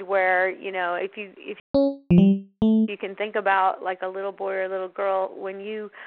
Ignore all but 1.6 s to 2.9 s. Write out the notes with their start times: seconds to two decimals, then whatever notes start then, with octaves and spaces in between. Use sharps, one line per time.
1.74 C#4
2.11 F3
2.18 G3
2.62 A3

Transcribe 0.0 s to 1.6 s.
where you know if you if